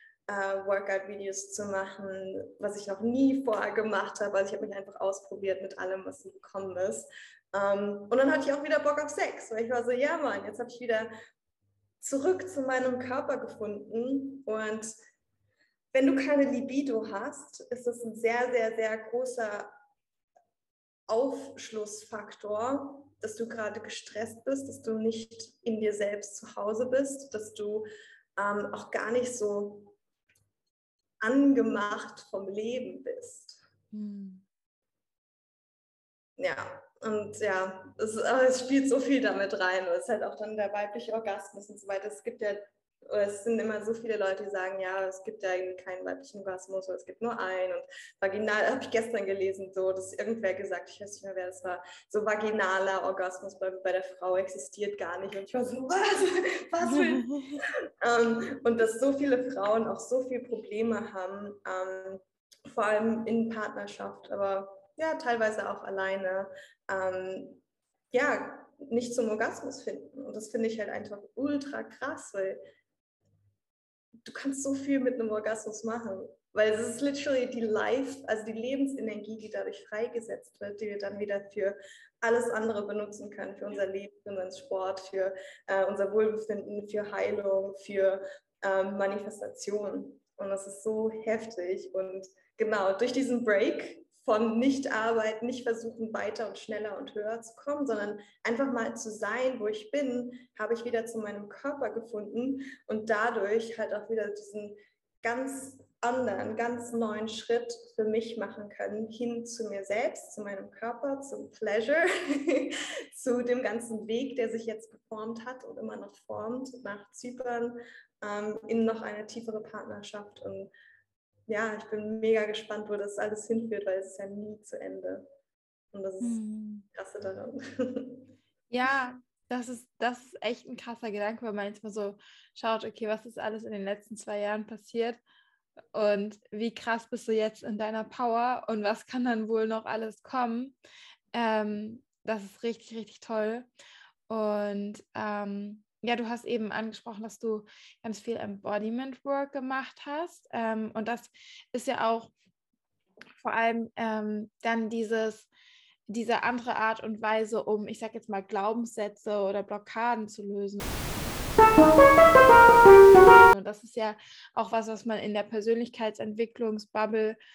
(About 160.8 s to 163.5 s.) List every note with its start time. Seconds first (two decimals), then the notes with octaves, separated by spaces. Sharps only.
161.59 A4
161.78 D#4
161.98 C#5
162.18 E5
162.35 C5
162.49 A#4
162.69 A#4
162.85 G4
163.15 F#4
163.27 A#4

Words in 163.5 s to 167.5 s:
Und das ist ja auch was, was man in der Persönlichkeitsentwicklungsbubble